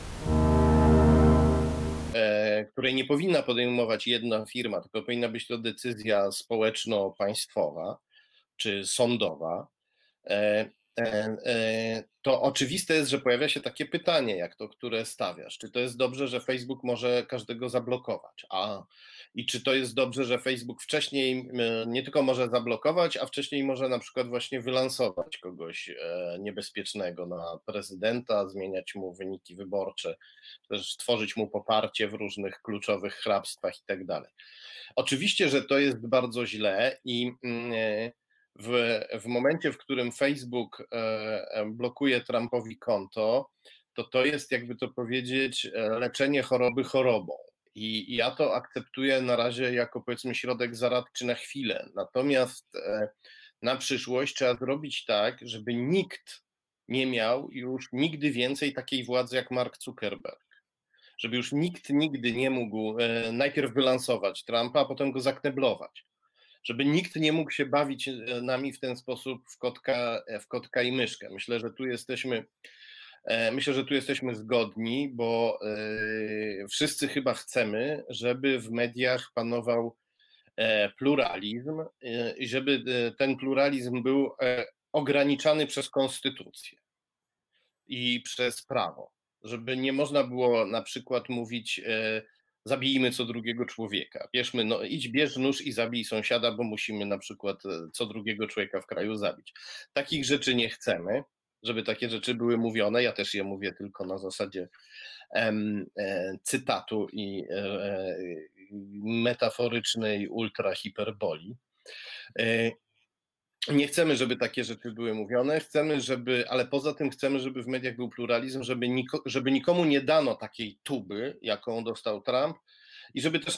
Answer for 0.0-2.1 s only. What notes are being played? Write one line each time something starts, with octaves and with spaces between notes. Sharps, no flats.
D#2 C3